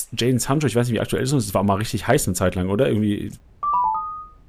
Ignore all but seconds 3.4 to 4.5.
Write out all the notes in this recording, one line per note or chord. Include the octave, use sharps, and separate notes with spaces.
D6
B5
A5
D#6